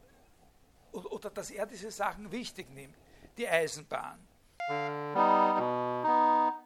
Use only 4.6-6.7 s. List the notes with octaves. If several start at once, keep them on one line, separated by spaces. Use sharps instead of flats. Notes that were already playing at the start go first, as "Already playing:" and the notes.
Already playing: F5
D3
G3 B3 D#4
B2
B3 D#4